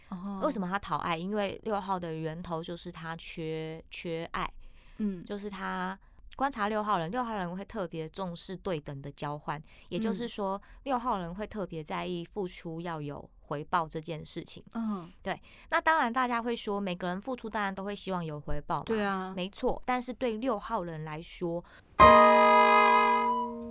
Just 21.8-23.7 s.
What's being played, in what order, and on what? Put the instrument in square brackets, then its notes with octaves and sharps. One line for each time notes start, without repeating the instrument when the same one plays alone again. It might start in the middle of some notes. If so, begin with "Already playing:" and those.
[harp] A#3 D#5 A#6 [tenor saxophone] G#4 [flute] B5 [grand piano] C6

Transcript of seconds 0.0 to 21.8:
为什么他讨爱？因为六号的源头就是他缺缺爱，嗯，就是他观察六号人，六号人会特别重视对等的交换，也就是说，六号人会特别在意付出要有回报这件事情。嗯，对。那当然，大家会说，每个人付出当然都会希望有回报嘛，对啊，没错。但是对六号人来说，